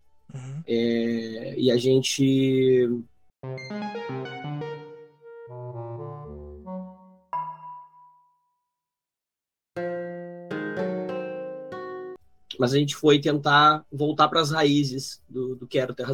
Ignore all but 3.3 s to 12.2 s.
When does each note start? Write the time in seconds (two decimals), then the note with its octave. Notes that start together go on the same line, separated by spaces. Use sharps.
3.43 C3
3.58 C7
3.70 G#3
3.82 G#5
3.95 A#4
4.09 C3
4.25 F#5
4.44 D3
4.61 A#4
5.20 A#4
5.48 B2
5.72 A#2
5.98 D3
6.26 D2
6.64 F#3
7.33 B5
9.76 F3
10.51 D#3 G#3
10.77 F#3 A4
11.09 C4
11.72 F#4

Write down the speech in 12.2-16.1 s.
Mas a gente foi tentar voltar para as raízes do, do que era o Terra